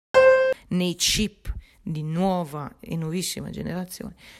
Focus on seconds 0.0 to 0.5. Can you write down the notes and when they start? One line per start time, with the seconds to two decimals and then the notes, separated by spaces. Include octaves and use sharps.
0.14 C5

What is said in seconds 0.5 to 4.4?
nei chip di nuova e nuovissima generazione,